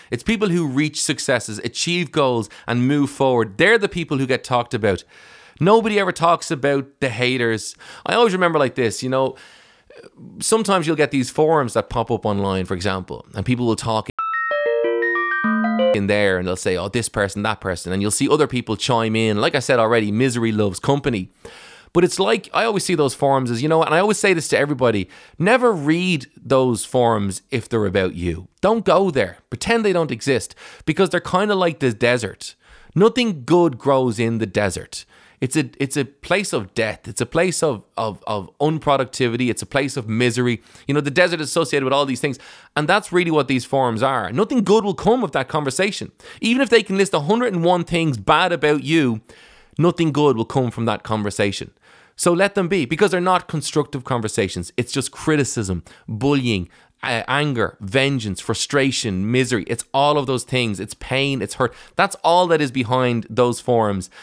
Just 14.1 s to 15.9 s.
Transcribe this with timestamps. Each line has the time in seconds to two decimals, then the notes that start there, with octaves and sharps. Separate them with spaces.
14.19 E6
14.34 A#6
14.51 D5
14.66 A#4
14.84 F4
15.02 A#6
15.15 D6
15.31 G6
15.44 A3
15.64 F5
15.79 C5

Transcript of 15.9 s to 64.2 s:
in there and they'll say, oh, this person, that person. And you'll see other people chime in. Like I said already, misery loves company. But it's like, I always see those forums as, you know, and I always say this to everybody never read those forums if they're about you. Don't go there. Pretend they don't exist because they're kind of like the desert. Nothing good grows in the desert. It's a it's a place of death. It's a place of of of unproductivity. It's a place of misery. You know, the desert is associated with all these things, and that's really what these forums are. Nothing good will come of that conversation. Even if they can list 101 things bad about you, nothing good will come from that conversation. So let them be because they're not constructive conversations. It's just criticism, bullying, uh, anger, vengeance, frustration, misery. It's all of those things. It's pain, it's hurt. That's all that is behind those forums.